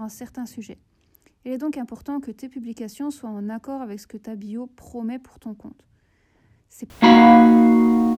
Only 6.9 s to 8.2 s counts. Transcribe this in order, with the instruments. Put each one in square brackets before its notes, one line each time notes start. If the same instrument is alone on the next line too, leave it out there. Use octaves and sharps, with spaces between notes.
[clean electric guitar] A#3 D#4 F#4 F5 B5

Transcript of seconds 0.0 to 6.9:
un certain sujet. Il est donc important que tes publications soient en accord avec ce que ta bio promet pour ton compte. C'est